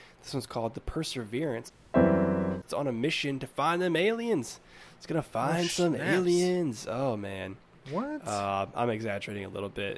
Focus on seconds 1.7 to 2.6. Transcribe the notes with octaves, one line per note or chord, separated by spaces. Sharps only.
F#2 E3 G3 C4 E5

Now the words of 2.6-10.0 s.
It's on a mission to find them aliens. It's gonna find some snaps. aliens. Oh man. what? Uh, I'm exaggerating a little bit.